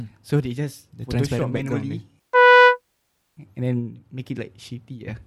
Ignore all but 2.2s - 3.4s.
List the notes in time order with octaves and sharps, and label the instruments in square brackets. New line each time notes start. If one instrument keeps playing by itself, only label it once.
[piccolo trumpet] B4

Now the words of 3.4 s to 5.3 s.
and then make it like shitty yeah.